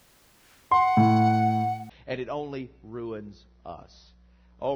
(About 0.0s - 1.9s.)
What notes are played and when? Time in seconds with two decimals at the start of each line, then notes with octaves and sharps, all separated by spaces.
0.71 F#5 C6
0.97 A2